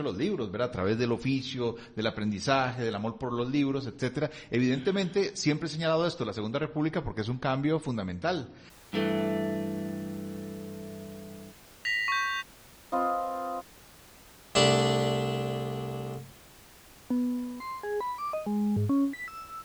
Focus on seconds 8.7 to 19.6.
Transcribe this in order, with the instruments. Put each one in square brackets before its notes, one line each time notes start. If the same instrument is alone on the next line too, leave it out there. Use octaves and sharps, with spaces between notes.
[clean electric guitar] G2 E3 A3
[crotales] A#6 B6 F7
C#6 G6
[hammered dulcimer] C4 F4 B4 D#5
[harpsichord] C2 A3 D4 D5 B5
[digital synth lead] B3
C6
G#4
B5
D6
D#5
G#3
G#2
C#4
B6
E6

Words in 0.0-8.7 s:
los libros, ¿verdad? A través del oficio, del aprendizaje, del amor por los libros, etcétera. Evidentemente, siempre he señalado esto, la Segunda República, porque es un cambio fundamental.